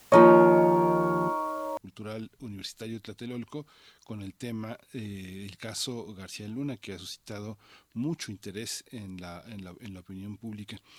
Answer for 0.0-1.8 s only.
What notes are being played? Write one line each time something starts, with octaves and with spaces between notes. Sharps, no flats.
D#2 F3 D#4 A#4 C#5 D#5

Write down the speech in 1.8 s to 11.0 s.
Cultural Universitario de Tlatelolco, con el tema eh, el caso García Luna, que ha suscitado mucho interés en la, en la opinión pública.